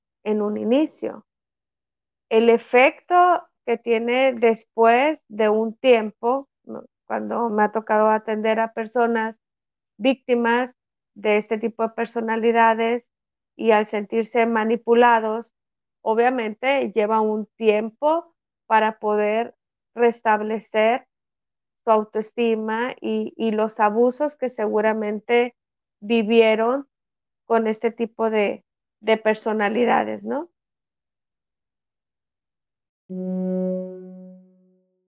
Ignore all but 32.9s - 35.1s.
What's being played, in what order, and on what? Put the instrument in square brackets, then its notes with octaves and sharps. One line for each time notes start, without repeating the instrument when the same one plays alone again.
[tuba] F#3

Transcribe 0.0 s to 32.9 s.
en un inicio. El efecto que tiene después de un tiempo, cuando me ha tocado atender a personas víctimas de este tipo de personalidades y al sentirse manipulados, obviamente lleva un tiempo para poder restablecer su autoestima y, los abusos que seguramente vivieron con este tipo de, de personalidades, ¿no?